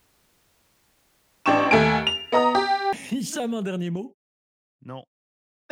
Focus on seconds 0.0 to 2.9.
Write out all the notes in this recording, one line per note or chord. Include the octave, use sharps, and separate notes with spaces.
A1 D4 G5 C#6 E7
D#2 A3 G#5 D7
F7
B3 D#5 A#5 D#6
G4